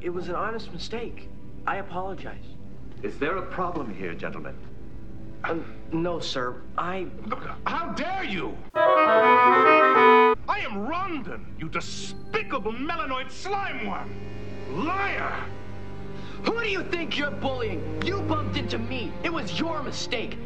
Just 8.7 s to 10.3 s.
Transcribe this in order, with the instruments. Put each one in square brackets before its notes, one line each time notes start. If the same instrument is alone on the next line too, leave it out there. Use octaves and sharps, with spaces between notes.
[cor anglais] E4 [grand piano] D#5
[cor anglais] F#4 [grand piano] C5
[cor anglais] D#4
[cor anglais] A3 [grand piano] B4
[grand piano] A4
[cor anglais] B3 [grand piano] B4
[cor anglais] B3 [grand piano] B4
[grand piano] F#4
[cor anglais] C4 [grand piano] A4
[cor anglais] D#4 [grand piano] G4
[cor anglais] C4
[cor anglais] B3 [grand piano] A4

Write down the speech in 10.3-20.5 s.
I am Rondon, you despicable melanoid slime worm! Liar! Who do you think you're bullying? You bumped into me. It was your mistake.